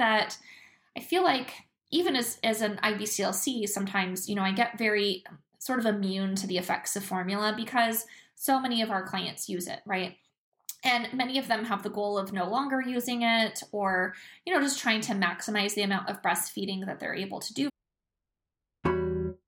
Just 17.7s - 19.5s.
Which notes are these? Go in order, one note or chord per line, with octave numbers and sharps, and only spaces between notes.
E2 G3 F#4 C#5 B5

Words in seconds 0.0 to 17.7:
that I feel like even as, as an IBCLC, sometimes, you know, I get very sort of immune to the effects of formula because so many of our clients use it, right? And many of them have the goal of no longer using it or you know just trying to maximize the amount of breastfeeding that they're able to do